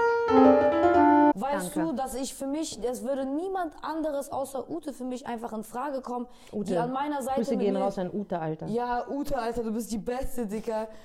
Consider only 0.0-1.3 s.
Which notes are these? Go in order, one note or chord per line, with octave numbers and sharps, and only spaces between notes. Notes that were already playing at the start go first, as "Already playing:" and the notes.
Already playing: A#4
C4 A4
G#4
D4
D4
E4
F4
D4 F4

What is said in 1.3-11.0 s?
Weißt Danke. du, dass ich für mich, es würde niemand anderes außer Ute für mich einfach in Frage kommen, die an meiner Seite Grüße gehen mir, raus an Ute, Alter. Ja, Ute, Alter, du bist die Beste, Dicker.